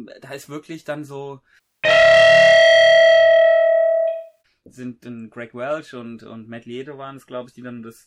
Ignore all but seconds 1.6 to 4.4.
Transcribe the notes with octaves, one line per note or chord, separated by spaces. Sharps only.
D#5 E5